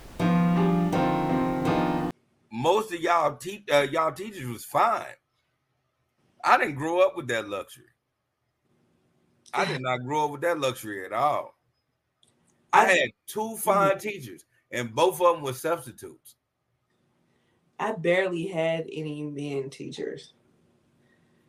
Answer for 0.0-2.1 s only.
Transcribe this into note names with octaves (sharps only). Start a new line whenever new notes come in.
D#3 F3 B3 F4 C5
G3 D4 G#4
D3 D#3 F3 C4 F4
C3 F3 C4
D#3 F3 B3 D4 F4 G#4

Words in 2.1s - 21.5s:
most of y'all te- uh, y'all teachers was fine. I didn't grow up with that luxury. I did not grow up with that luxury at all. I had two fine teachers, and both of them were substitutes. I barely had any men teachers.